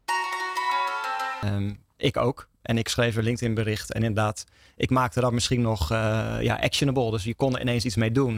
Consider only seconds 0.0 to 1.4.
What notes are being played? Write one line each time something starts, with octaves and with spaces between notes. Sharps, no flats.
F#4 A#5
F#4
A#5
F#4
F#4 B5
C#4
A4
C4
C4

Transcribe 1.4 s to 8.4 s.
ik ook. En ik schreef een LinkedIn bericht en inderdaad, ik maakte dat misschien nog uh, ja, actionable. Dus je kon er ineens iets mee doen.